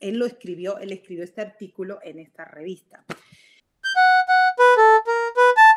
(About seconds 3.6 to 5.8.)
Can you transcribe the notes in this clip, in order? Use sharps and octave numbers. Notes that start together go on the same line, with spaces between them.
G6
F#5
F#5
B4
A4
A#4
B4
A5